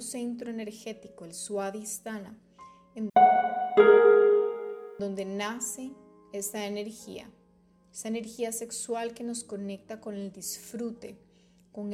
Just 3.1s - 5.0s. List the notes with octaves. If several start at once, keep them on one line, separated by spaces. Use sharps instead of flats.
F#5
G#4 A#4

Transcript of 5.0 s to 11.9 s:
donde nace esta energía, esa energía sexual que nos conecta con el disfrute, con